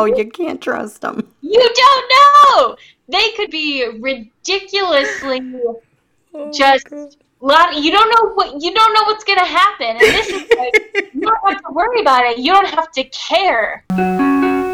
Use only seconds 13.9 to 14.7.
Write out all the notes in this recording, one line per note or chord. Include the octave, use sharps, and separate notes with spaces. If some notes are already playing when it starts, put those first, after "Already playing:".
Already playing: F#3
F#4
C#4
F#4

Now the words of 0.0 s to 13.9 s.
You can't trust them. You don't know. They could be ridiculously oh, just lot. You don't know what you don't know what's gonna happen, and this is like you don't have to worry about it. You don't have to care.